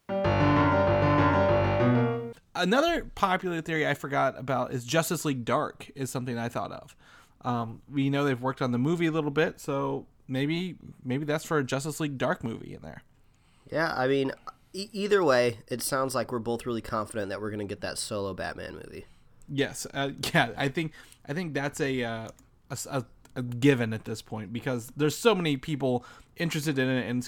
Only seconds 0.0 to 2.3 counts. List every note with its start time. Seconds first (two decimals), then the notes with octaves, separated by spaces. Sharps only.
0.09 G3
0.24 G1
0.40 D3
0.56 F#2
0.72 G3
0.87 G1
1.02 D3
1.18 F#2
1.33 G3
1.49 G1
1.64 G3
1.80 B2
1.95 A#3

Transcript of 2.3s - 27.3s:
Another popular theory I forgot about is Justice League Dark is something I thought of. Um, we know they've worked on the movie a little bit, so maybe maybe that's for a Justice League Dark movie in there. Yeah, I mean, e- either way, it sounds like we're both really confident that we're gonna get that solo Batman movie. Yes, uh, yeah, I think I think that's a, uh, a a- a given at this point because there's so many people interested in it and it's